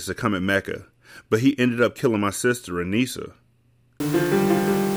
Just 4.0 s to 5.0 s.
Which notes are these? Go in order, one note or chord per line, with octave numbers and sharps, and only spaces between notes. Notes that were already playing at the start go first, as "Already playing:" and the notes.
Already playing: D3 D#3
F3
G3
F3
G3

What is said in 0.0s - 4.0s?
us to come at Mecca, but he ended up killing my sister, Anissa.